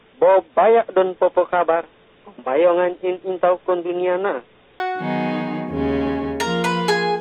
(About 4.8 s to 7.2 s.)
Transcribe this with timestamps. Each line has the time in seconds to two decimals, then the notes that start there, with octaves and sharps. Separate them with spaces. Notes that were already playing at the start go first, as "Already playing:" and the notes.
Already playing: F#4 F#5
4.98 D#3 F#3 B3 D#4 G#4
5.70 D#2 C#3 G#3 C#4
6.40 F3 A#3 F4 A#4 A#5
6.64 B4 B5
6.88 G#4 G#5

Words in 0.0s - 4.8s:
Bo bayak don popo kabar. Bayongan in intau kon dunia na.